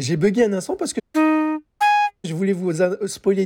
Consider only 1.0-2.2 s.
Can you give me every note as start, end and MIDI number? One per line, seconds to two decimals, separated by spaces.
1.15 1.55 63
1.81 2.06 80